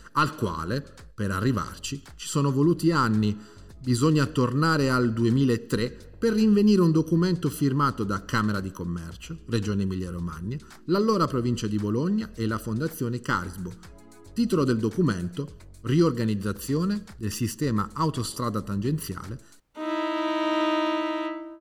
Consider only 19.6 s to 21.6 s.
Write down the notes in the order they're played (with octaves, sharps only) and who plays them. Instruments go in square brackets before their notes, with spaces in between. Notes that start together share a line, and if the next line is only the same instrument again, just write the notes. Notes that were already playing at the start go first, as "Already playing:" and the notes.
[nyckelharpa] D#4 E4